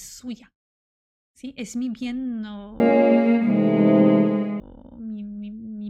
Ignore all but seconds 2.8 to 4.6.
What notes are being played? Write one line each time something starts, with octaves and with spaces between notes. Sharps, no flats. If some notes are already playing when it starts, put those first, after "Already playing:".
Already playing: G#3 A#3 C#4 F4 A#4 C#5
C3 E3 G#3 A3 C4 D#4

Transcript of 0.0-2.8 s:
suya. ¿sí? Es mi bien,